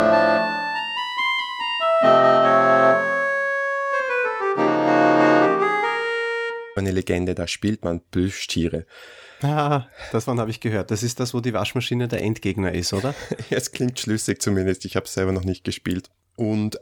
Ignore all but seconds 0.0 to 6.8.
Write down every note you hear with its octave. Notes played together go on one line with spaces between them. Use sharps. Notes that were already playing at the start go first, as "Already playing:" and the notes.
Already playing: A2 F3 A3 D4
A5
A#5
B5
C6
B5
A#5
E5
C3 F3 A3 C4 D#5
D#5
C#5
C5
B4
A4
G4
C#3 F3 A#3 D#4 G4
F#4
F#4
F#4
G4
G#4
A#4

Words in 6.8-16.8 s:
eine Legende, da spielt man Plüschtiere. Ah, das habe ich gehört. Das ist das, wo die Waschmaschine der Endgegner ist, oder? es klingt schlüssig zumindest. Ich habe selber noch nicht gespielt. Und